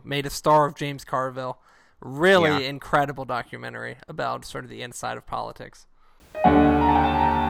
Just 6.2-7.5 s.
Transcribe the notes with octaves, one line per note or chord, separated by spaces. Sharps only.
D#5
D#2 D3 F#5
A#5
A5
G5
A5
A#5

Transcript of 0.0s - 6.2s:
Made a star of James Carville. Really yeah. incredible documentary about sort of the inside of politics.